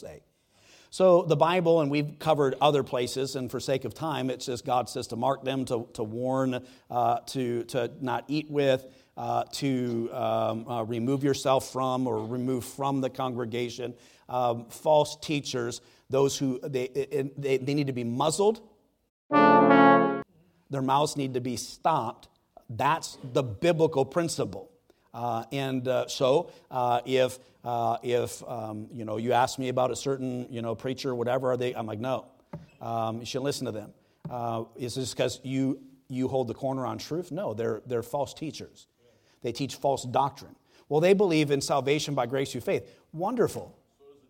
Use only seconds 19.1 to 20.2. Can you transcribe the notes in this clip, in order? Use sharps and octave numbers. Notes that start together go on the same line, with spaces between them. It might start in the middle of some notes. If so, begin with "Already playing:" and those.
C#3 F3 A3 D4
C#4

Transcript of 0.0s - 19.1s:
sake. So the Bible, and we've covered other places, and for sake of time, it says God says to mark them, to, to warn, uh, to, to not eat with, uh, to um, uh, remove yourself from or remove from the congregation. Um, false teachers, those who they, they, they need to be muzzled,